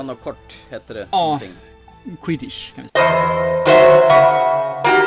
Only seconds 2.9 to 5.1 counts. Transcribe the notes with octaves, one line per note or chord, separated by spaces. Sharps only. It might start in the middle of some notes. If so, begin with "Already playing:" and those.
E2 C5 D#5
D#3 F#3 C5 E5
C#3 E5 F#5
A#3 F#4 G4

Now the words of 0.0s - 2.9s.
något kort, hette det. Ja, någonting. Quidditch kan vi